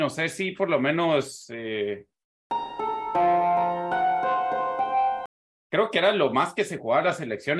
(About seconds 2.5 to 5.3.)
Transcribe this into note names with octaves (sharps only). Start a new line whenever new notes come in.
A#5
A4
F3
A#5
F#5
C5
C5
G5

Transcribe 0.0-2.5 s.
no sé si por lo menos eh,